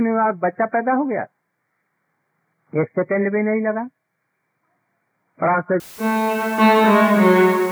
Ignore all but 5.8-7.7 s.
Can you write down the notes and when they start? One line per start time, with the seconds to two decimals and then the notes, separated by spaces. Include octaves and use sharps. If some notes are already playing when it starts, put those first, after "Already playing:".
6.00 A3
6.58 A3
6.87 G#3
7.17 F#3